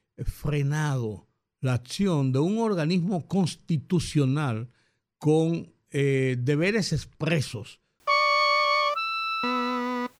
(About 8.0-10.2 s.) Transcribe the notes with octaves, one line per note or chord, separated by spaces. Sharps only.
D5 C#6
E6
B3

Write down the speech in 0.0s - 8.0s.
frenado la acción de un organismo constitucional con eh, deberes expresos,